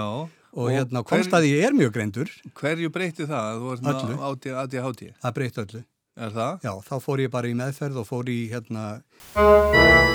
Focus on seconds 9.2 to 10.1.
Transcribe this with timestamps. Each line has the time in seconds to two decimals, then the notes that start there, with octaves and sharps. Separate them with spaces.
9.36 D2 G#3
9.73 C2 A#2 E3 A3 B5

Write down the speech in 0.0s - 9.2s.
Og, og hérna, komst hver, að ég er mjög greindur. Hverju breyti það? Öllu. Aðti háti? Það breyti öllu. Er það? Já, þá fór ég bara í meðferð og fór í, hérna,